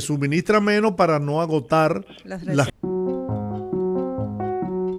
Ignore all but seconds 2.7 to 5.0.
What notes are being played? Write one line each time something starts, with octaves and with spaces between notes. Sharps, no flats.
F#3
C4
G#2
F#4
F#3
C4
G#2
F#4
F#3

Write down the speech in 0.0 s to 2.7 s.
suministra menos para no agotar Las las